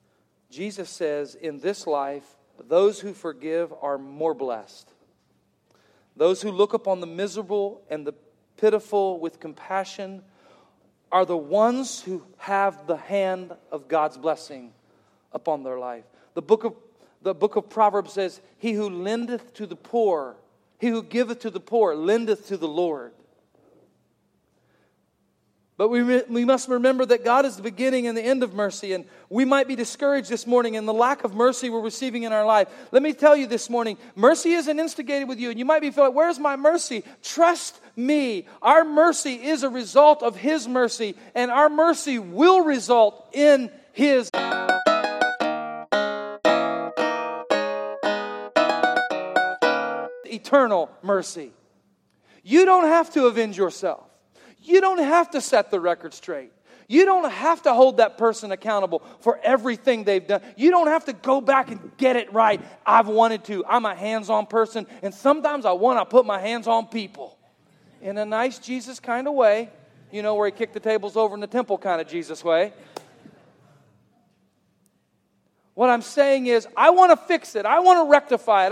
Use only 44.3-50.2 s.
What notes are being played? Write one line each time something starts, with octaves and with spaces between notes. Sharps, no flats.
F#3 A#3 C#4
F#5
F#5
G#3 B3 D#4 E5
G#5
F#5
D#3 F#3 A#3
G#3 C#4
E3 A#3 C#4 D#5
E3 A#3 D#4
G#3 D#4 C#5
G#3 B3 D#4
E3 B3 D#4 E5
G#5
F#5
F#5
D#3 F#3
F#5
D#3 A#3 C#4 B4